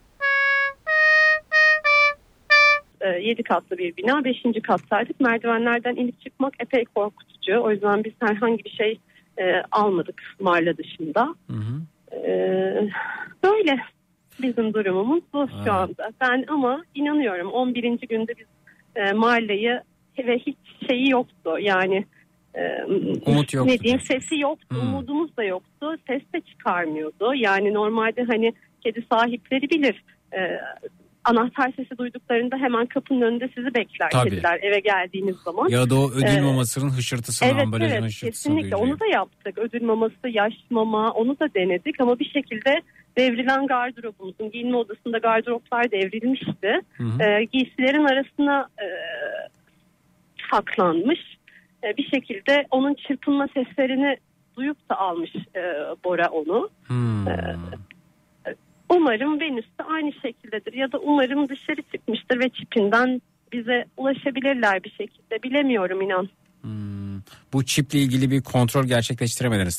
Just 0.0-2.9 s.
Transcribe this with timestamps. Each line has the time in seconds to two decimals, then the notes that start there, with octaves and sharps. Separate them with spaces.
0.22 C#5
0.88 D#5
1.53 D#5
1.85 D5
2.51 D5